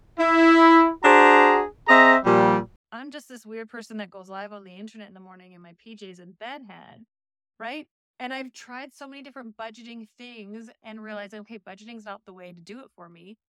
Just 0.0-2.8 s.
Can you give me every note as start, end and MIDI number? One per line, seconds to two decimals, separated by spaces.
0.20 0.89 64
1.04 1.63 62
1.04 1.63 66
1.04 1.63 68
1.04 1.63 72
1.04 1.63 82
1.88 2.16 60
1.88 2.16 68
1.88 2.16 75
1.88 2.16 76
1.88 2.16 82
2.25 2.58 46
2.25 2.58 53
2.25 2.58 55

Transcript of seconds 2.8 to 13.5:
I'm just this weird person that goes live on the internet in the morning in my PJs and bedhead, right? And I've tried so many different budgeting things and realized, okay, budgeting's not the way to do it for me.